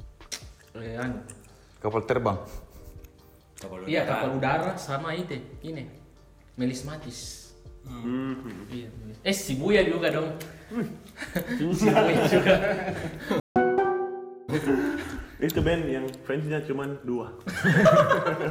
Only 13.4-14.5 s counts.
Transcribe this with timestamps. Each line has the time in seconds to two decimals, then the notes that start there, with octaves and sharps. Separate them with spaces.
13.56 B3 F#4 F#5
13.78 G4 G5
13.85 F#4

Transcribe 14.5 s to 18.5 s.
Itu band yang fansnya cuma dua.